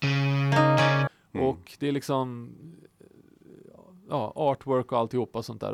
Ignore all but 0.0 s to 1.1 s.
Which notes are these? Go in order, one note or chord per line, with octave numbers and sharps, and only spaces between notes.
C#3
A#3 D#4
C#3 C#4 D5